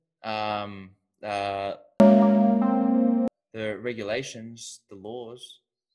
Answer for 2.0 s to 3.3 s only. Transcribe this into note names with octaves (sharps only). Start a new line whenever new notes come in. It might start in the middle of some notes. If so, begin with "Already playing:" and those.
Already playing: G#3 A#3 C#4 F#4 C#5
A#3
C4